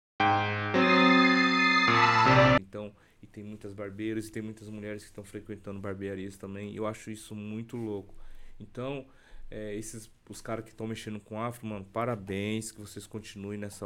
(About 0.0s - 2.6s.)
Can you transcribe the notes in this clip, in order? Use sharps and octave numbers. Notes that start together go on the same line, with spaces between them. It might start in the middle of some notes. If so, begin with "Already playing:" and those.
G#2 G5
F#3 C4 D#6 A6 C7
A#2 A5 B5 E6
A#1 C3 D5